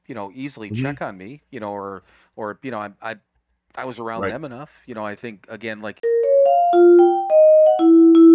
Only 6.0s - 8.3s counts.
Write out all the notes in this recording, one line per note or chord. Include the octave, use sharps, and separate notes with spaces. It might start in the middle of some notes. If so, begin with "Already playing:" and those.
A#4
C#5
F5
F4
G5
D#5
F#5
E4
E4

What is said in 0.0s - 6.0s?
you know easily Mhm. check on me, you know, or or you know I I I was around Right. them enough, you know. I think again, like